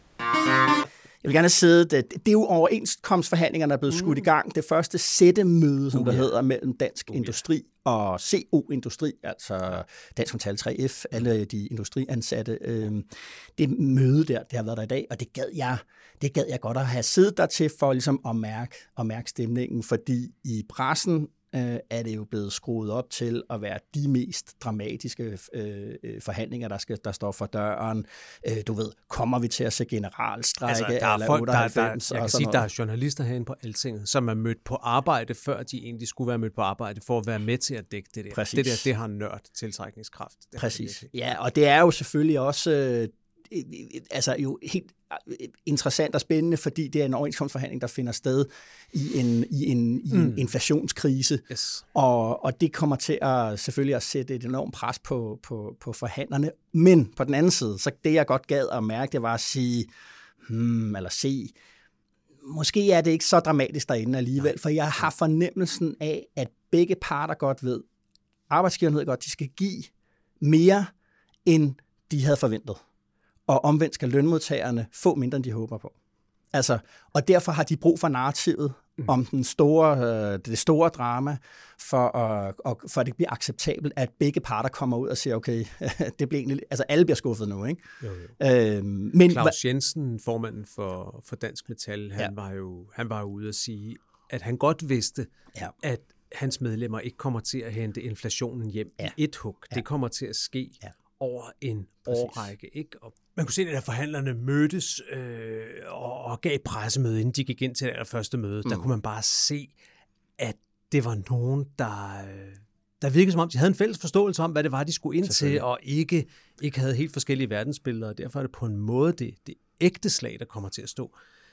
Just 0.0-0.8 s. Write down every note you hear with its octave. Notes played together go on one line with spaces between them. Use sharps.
A#2
D#4
C3
D4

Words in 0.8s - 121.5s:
jeg vil gerne have siddet... Det, det er jo overenskomstforhandlingerne, der er blevet mm. skudt i gang. Det første sættemøde, som uh, det hedder, mellem Dansk uh, Industri og CO Industri, altså Dansk Metal 3F, alle de industriansatte. Øh, det møde der, det har været der i dag, og det gad jeg, det gad jeg godt at have siddet der til for ligesom at mærke, at mærke stemningen, fordi i pressen øh, er det jo blevet skruet op til at være de mest dramatiske øh, øh, forhandlinger, der, skal, der står for døren. Øh, du ved, kommer vi til at se generalstrække altså, der er eller folk, 98? Der, der, jeg kan sige, noget. der er journalister herinde på Altinget, som er mødt på arbejde, før de egentlig skulle være mødt på arbejde, for at være med til at dække det der. Præcis. Det der, det har nørd tiltrækningskraft. Det Præcis. Ja, og det er jo selvfølgelig også... Øh, altså jo helt interessant og spændende, fordi det er en overenskomstforhandling, der finder sted i en, i en, i en mm. inflationskrise. Yes. Og, og det kommer til at selvfølgelig at sætte et enormt pres på, på, på forhandlerne. Men på den anden side, så det jeg godt gad at mærke, det var at sige, hmm, eller se, måske er det ikke så dramatisk derinde alligevel, Nej. for jeg har fornemmelsen af, at begge parter godt ved, arbejdsgiverne ved godt, de skal give mere, end de havde forventet og omvendt skal lønmodtagerne få mindre, end de håber på. Altså, og derfor har de brug for narrativet mm. om den store, øh, det store drama, for, at, og, for at det bliver acceptabelt, at begge parter kommer ud og siger, okay, det bliver egentlig, altså alle bliver skuffet nu, ikke? Jo, jo. Øhm, men, Claus Jensen, formanden for, for Dansk Metal, han, ja. var jo, han var ude at sige, at han godt vidste, ja. at hans medlemmer ikke kommer til at hente inflationen hjem ja. i et hug. Ja. Det kommer til at ske ja. Over en Præcis. årrække. Ikke? Og man kunne se, at forhandlerne mødtes øh, og, og gav pressemøde, inden de gik ind til det første møde. Mm. Der kunne man bare se, at det var nogen, der, øh, der virkede som om, de havde en fælles forståelse om, hvad det var, de skulle ind til, og ikke, ikke havde helt forskellige verdensbilleder. Derfor er det på en måde det, det ægte slag, der kommer til at stå.